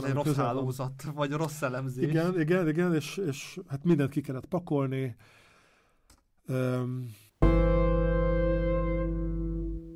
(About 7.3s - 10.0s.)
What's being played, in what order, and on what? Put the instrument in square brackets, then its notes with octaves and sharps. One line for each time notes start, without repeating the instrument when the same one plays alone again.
[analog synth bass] G1 [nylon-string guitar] E3 [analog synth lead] C5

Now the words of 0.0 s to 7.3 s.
Ez egy rossz hálózat, van. vagy rossz elemzés. Igen, igen, igen, és, és hát mindent ki kellett pakolni. Um,